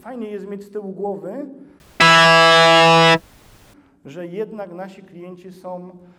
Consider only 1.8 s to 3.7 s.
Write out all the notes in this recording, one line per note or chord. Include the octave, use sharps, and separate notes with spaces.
E3 E4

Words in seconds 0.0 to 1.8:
fajnie jest mieć z tyłu głowy,